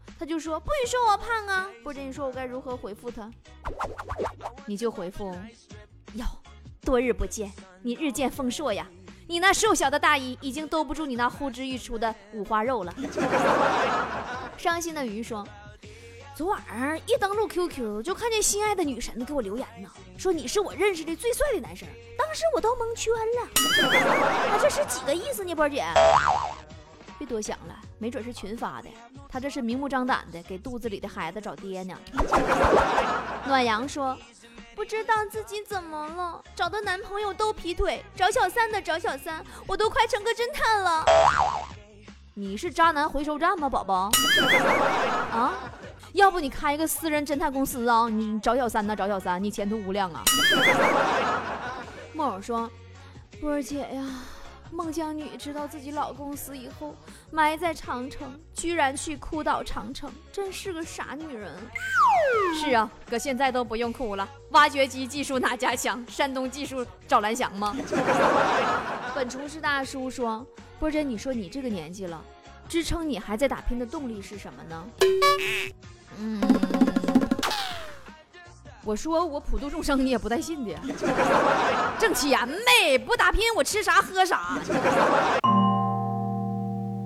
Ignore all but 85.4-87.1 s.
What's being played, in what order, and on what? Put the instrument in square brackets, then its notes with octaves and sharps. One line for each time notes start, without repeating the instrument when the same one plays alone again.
[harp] A#2 G3 [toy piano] C6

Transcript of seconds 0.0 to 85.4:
她就说不许说我胖啊！不知你说我该如何回复她？你就回复：要，多日不见，你日渐丰硕呀！你那瘦小的大衣已经兜不住你那呼之欲出的五花肉了。伤心的鱼说。昨晚上一登录 QQ，就看见心爱的女神给我留言呢，说你是我认识的最帅的男生。当时我都蒙圈了，他 这是几个意思呢？波姐，别多想了，没准是群发的，他这是明目张胆的给肚子里的孩子找爹呢。暖阳说，不知道自己怎么了，找的男朋友都劈腿，找小三的找小三，我都快成个侦探了。你是渣男回收站吗，宝宝？啊？要不你开一个私人侦探公司啊？你找小三呢？找小三，你前途无量啊！木偶说：“波儿姐呀，孟姜女知道自己老公死以后埋在长城，居然去哭倒长城，真是个傻女人。”是啊，搁现在都不用哭了，挖掘机技术哪家强？山东技术找蓝翔吗？本厨师大叔说：“波儿姐，你说你这个年纪了，支撑你还在打拼的动力是什么呢？”嗯，我说我普度众生，你也不带信的，挣钱呗，不打拼我吃啥喝啥。